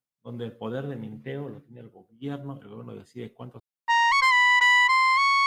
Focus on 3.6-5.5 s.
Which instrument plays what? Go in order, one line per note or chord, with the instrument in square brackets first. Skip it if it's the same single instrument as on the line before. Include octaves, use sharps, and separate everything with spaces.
[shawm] A#5
C#6
C6
B5
B5
C6
C#6